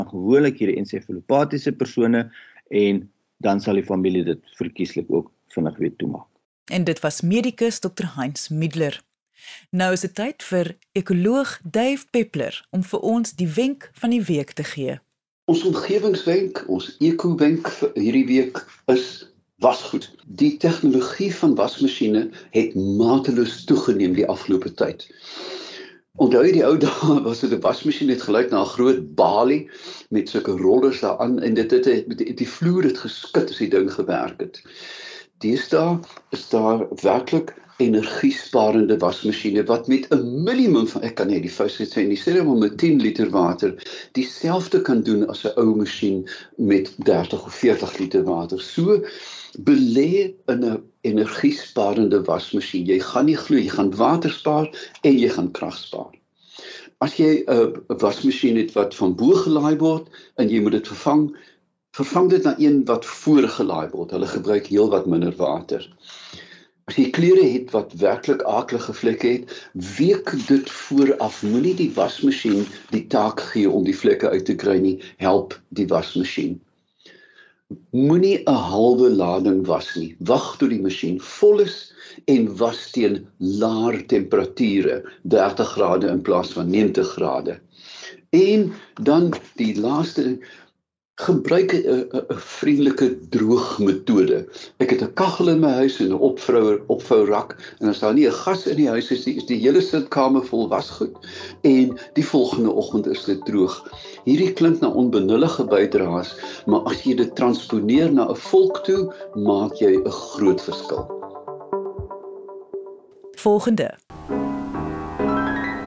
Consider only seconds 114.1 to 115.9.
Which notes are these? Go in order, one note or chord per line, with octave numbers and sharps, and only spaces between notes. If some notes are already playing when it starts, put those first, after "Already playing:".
Already playing: D#2
C#3 G#3 B3
D#2
C#3 G#3 B3
E6
G6
G#6
A#6
B6